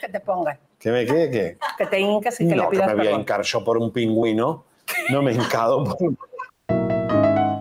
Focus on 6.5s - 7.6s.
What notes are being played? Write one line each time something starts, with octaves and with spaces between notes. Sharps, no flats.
B1 A2 F#3 A#3 E5
E5
G#2 D#3 G#3 C#4 E4 D#5
E5
F#5